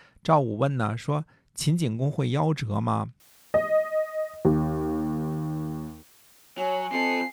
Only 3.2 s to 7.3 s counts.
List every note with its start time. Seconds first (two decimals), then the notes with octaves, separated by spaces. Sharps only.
3.54 D#5
4.45 D#2
6.58 F#3 C#5 G#5
6.92 F3 C4 A4 C7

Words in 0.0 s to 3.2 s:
赵武问呢，说秦景公会夭折吗？